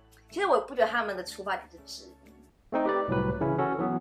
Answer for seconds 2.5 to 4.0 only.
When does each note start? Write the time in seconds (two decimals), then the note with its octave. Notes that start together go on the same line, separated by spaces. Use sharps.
2.72 A3 C4 D#4
2.86 G4 B4 D5
3.08 C2 A2 F#3 B4
3.41 C#3 E3 C#4 E4
3.59 C#4 F#4 A4
3.78 E3 F#3 B3